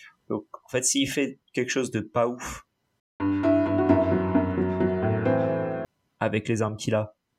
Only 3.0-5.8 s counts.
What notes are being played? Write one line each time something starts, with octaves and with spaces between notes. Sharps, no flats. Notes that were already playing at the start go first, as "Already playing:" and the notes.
G2
G2 E4
G2 E4
F#4
F#2 E4
F#3
F#2
F#3
F#3
A2
E3 C4
E3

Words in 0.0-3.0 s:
Donc en fait, s'il fait quelque chose de pas ouf